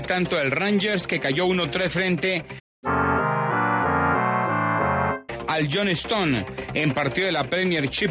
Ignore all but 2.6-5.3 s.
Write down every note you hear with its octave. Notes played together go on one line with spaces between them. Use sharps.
E2 C3 F3 A#3 C#4 A4
C3 D#3 G#3 A#4
A#2 F#3 A#3 D4 B4
F2 D3 F3 A#3 C#4 A#4
B2 F#3 A3 C5
A2 E3 A3 D4
F2 C#3 F#3 A3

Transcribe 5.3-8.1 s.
al John Stone en partido de la Premiership